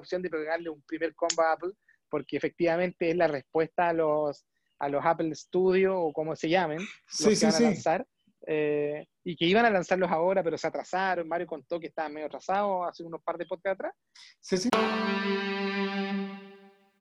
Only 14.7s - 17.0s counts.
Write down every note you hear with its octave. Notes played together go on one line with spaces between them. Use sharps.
G3 A3